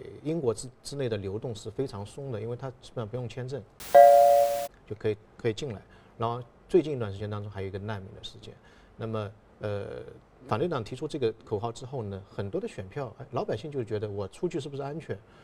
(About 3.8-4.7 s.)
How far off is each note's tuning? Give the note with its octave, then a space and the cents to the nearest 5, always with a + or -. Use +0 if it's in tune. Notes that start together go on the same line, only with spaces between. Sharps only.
D5 -45 F5 +0